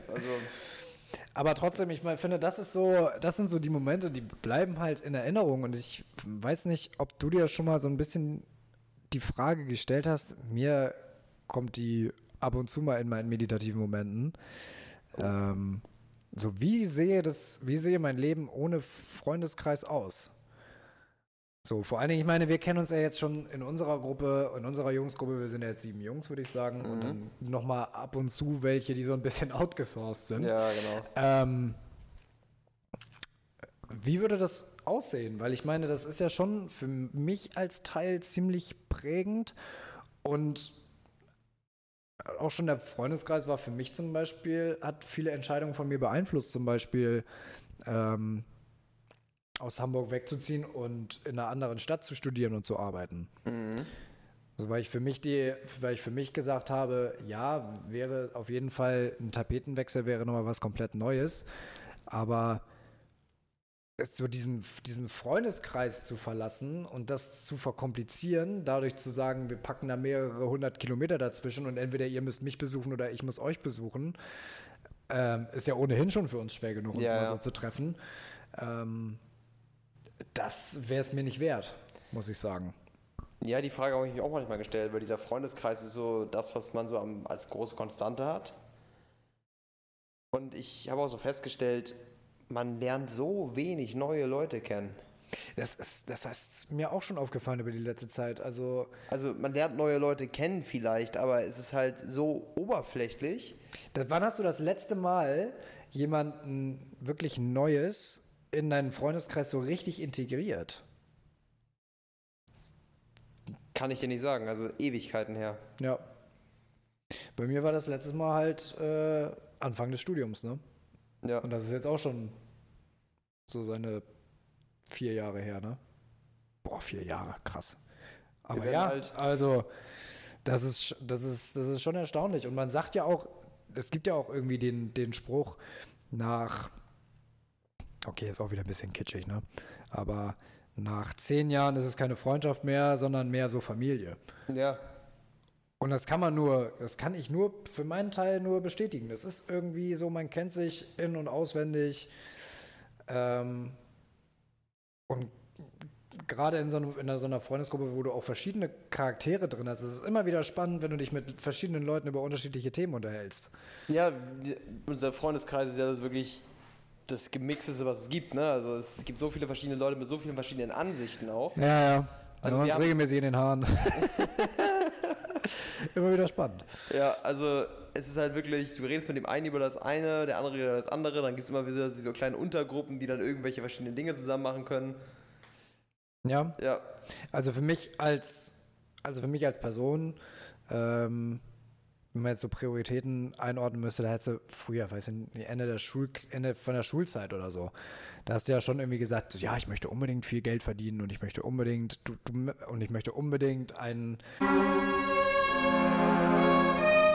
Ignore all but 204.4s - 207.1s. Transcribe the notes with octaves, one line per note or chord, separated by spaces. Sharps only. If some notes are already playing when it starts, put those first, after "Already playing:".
Already playing: G3 C#4
C#5
F3 G#3 C4
C#5
D#5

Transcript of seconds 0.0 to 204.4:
Also, Aber trotzdem, ich meine, finde, das ist so, das sind so die Momente, die bleiben halt in Erinnerung. Und ich weiß nicht, ob du dir schon mal so ein bisschen die Frage gestellt hast. Mir kommt die ab und zu mal in meinen meditativen Momenten. Ähm, so, wie sehe das, wie sehe mein Leben ohne Freundeskreis aus? So, vor allen Dingen, ich meine, wir kennen uns ja jetzt schon in unserer Gruppe, in unserer Jungsgruppe, wir sind ja jetzt sieben Jungs, würde ich sagen, und dann nochmal ab und zu welche, die so ein bisschen outgesourced sind. ja, genau. Ähm, wie würde das aussehen? Weil ich meine, das ist ja schon für mich als Teil ziemlich prägend und auch schon der Freundeskreis war für mich zum Beispiel, hat viele Entscheidungen von mir beeinflusst, zum Beispiel ähm, aus Hamburg wegzuziehen und in einer anderen Stadt zu studieren und zu arbeiten. Also weil ich für mich die, weil ich für mich gesagt habe, ja, wäre auf jeden Fall ein Tapetenwechsel wäre nochmal was komplett Neues, aber es so diesen, diesen Freundeskreis zu verlassen und das zu verkomplizieren, dadurch zu sagen, wir packen da mehrere hundert Kilometer dazwischen und entweder ihr müsst mich besuchen oder ich muss euch besuchen, ähm, ist ja ohnehin schon für uns schwer genug, uns Ja, mal ja. so zu treffen. Ähm, das wäre es mir nicht wert, muss ich sagen. Ja, die Frage habe ich mich auch manchmal gestellt, weil dieser Freundeskreis ist so das, was man so am, als große Konstante hat. Und ich habe auch so festgestellt, man lernt so wenig neue Leute kennen. Das ist, das ist mir auch schon aufgefallen über die letzte Zeit. Also, Also man lernt neue Leute kennen vielleicht, aber es ist halt so oberflächlich. wann hast du das letzte Mal jemanden wirklich Neues in deinen Freundeskreis so richtig integriert? Kann ich dir nicht sagen, also Ewigkeiten her. Ja. Bei mir war das letztes Mal halt äh, Anfang des Studiums, ne? Ja. Und das ist jetzt auch schon so seine vier Jahre her, ne? Boah, vier Jahre, krass. Aber ja, alt. also das ist, das, ist, das ist schon erstaunlich. Und man sagt ja auch, es gibt ja auch irgendwie den, den Spruch nach, okay, ist auch wieder ein bisschen kitschig, ne? Aber nach zehn Jahren ist es keine Freundschaft mehr, sondern mehr so Familie. Ja. Und das kann man nur, das kann ich nur für meinen Teil nur bestätigen. Das ist irgendwie so, man kennt sich in- und auswendig. Ähm, und gerade in so, einem, in so einer Freundesgruppe, wo du auch verschiedene Charaktere drin hast, ist es immer wieder spannend, wenn du dich mit verschiedenen Leuten über unterschiedliche Themen unterhältst. Ja, unser Freundeskreis ist ja wirklich das Gemixteste, was es gibt. Ne? Also es gibt so viele verschiedene Leute mit so vielen verschiedenen Ansichten auch. Ja, ja. Also wir wir uns haben- regelmäßig in den Haaren. immer wieder spannend. Ja, also es ist halt wirklich, du redest mit dem einen über das eine, der andere über das andere, dann gibt es immer wieder so kleine Untergruppen, die dann irgendwelche verschiedenen Dinge zusammen machen können. Ja, Ja, Also für mich als, also für mich als Person, ähm, wenn man jetzt so Prioritäten einordnen müsste, da hättest du früher, weiß ich Ende der Schul Ende von der Schulzeit oder so, da hast du ja schon irgendwie gesagt, ja, ich möchte unbedingt viel Geld verdienen und ich möchte unbedingt, du, du, und ich möchte unbedingt ein,